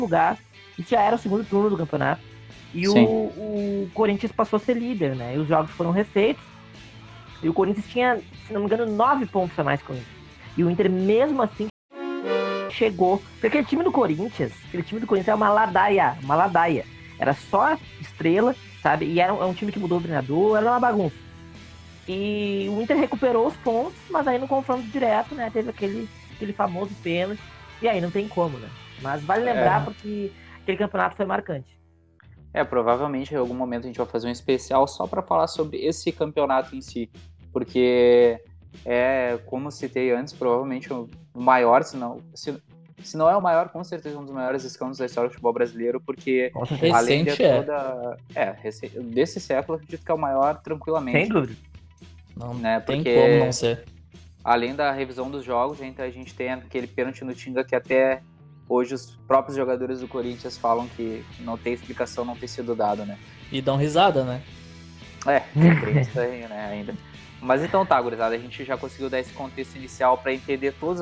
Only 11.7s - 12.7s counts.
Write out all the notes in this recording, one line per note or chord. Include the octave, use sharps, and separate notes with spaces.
C#4 F4
G3 A#4 B4 D5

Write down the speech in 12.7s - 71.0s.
chegou. Porque aquele time do Corinthians, aquele time do Corinthians é uma ladaia, uma ladaia. Era só estrela, sabe? E era um, é um time que mudou o treinador, era uma bagunça. E o Inter recuperou os pontos, mas aí no confronto direto, né, teve aquele, aquele famoso pênalti. E aí não tem como, né? Mas vale lembrar é. porque aquele campeonato foi marcante. É, provavelmente em algum momento a gente vai fazer um especial só para falar sobre esse campeonato em si, porque é, como citei antes, provavelmente o maior, se não, se, se não é o maior, com certeza um dos maiores escândalos da história do futebol brasileiro, porque Recente além de toda. É, é desse século, acredito que é o maior tranquilamente. Sem dúvida. Não né, tem como não ser. Além da revisão dos jogos, a gente tem aquele pênalti no Tinga que até hoje os próprios jogadores do Corinthians falam que não tem explicação não ter sido dado, né? E dão risada, né? É, tem isso aí, né, ainda. Mas então tá, gurizada, a gente já conseguiu dar esse contexto inicial para entender todas